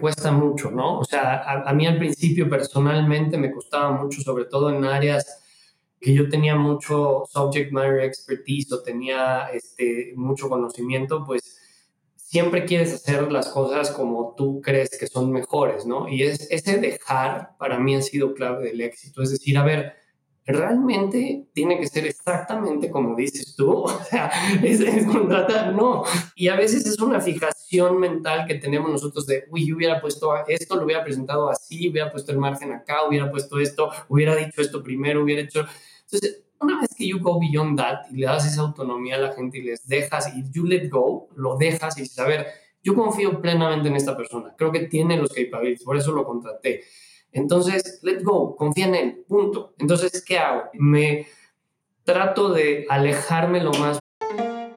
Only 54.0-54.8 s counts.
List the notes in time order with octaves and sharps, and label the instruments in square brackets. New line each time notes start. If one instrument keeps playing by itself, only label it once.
[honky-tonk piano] A4
G#3
A#3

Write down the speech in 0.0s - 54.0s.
cuesta mucho, ¿no? O sea, a, a mí al principio personalmente me costaba mucho, sobre todo en áreas que yo tenía mucho subject matter expertise o tenía este, mucho conocimiento, pues siempre quieres hacer las cosas como tú crees que son mejores, ¿no? Y es, ese dejar para mí ha sido clave del éxito. Es decir, a ver, realmente tiene que ser exactamente como dices tú. O sea, es, es contratar, no. Y a veces es una fijación mental que tenemos nosotros de, uy, yo hubiera puesto esto, lo hubiera presentado así, hubiera puesto el margen acá, hubiera puesto esto, hubiera dicho esto primero, hubiera hecho... Entonces, una vez que you go beyond that y le das esa autonomía a la gente y les dejas y you let go, lo dejas y dices, a ver, yo confío plenamente en esta persona, creo que tiene los capabilities, por eso lo contraté. Entonces, let's go, confía en él, punto. Entonces, ¿qué hago? Me trato de alejarme lo más